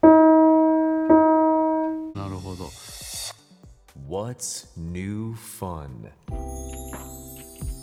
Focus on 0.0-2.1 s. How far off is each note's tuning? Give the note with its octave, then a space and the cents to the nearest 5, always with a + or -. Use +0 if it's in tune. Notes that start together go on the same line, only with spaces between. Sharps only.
D#4 +35
D#4 +30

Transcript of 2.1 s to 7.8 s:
なるほど。What's new fun?